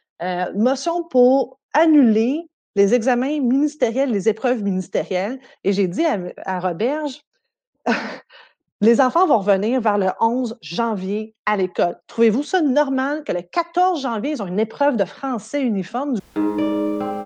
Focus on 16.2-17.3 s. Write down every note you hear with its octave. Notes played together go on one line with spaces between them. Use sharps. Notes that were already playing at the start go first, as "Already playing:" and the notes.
G#2
D5
C4